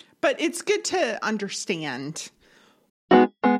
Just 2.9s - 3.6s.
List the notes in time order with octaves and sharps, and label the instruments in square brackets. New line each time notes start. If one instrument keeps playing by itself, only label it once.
[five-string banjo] G#3 B3 D#4 F#4
G#3 B3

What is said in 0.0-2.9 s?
But it's good to understand